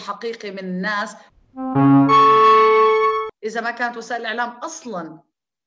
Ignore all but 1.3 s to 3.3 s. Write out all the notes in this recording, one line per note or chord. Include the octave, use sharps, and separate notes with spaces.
C4
C#3 C#4
A4 C#6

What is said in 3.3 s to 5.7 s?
إذا ما كانت وسائل الإعلام أصلا